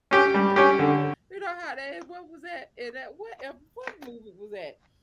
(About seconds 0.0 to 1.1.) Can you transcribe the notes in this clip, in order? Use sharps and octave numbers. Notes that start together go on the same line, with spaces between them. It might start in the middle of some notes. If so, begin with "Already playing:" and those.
C#4 G4
G3
C#4 G4
D3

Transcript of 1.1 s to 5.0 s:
you know how that what was that in that what what movie was that?